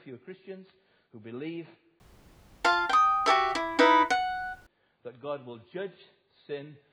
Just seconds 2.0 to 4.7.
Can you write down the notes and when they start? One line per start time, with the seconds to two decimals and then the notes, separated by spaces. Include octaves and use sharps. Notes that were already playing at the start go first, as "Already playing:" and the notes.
2.64 F4 F5 A5
2.89 G5 D#6
3.26 F#4 G4 A4 E5
3.55 E4
3.79 D#4 E4 B4
4.10 F#5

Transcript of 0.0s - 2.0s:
fewer Christians who believe